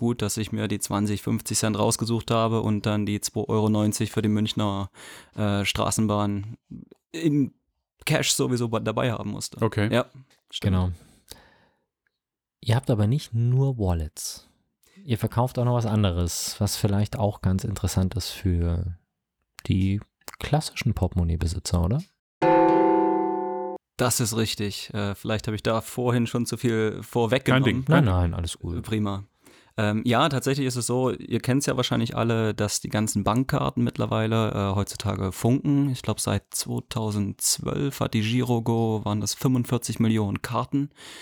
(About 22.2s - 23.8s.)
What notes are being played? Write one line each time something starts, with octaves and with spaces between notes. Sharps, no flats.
E3 F#4 C5 F#5 A5
G3